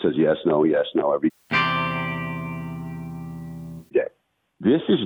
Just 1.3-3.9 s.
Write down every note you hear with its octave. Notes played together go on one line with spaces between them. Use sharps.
E2 C3 G4 C5 D5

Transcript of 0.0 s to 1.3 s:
says yes, no, yes, no every